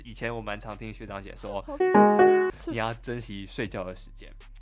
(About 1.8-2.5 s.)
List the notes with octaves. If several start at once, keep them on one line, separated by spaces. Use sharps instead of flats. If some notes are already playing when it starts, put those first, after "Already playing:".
Already playing: F#4
G#3
F#4